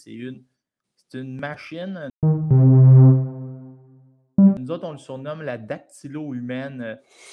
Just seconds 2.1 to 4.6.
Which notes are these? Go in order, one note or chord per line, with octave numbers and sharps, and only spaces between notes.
D#3
C3
G3